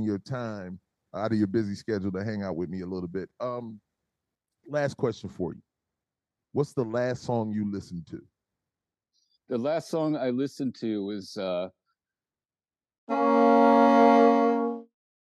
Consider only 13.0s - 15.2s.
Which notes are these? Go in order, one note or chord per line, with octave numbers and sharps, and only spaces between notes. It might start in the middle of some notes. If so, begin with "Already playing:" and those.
A#3 C#4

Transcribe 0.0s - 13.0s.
your time out of your busy schedule to hang out with me a little bit. Um, last question for you What's the last song you listened to? The last song I listened to was uh,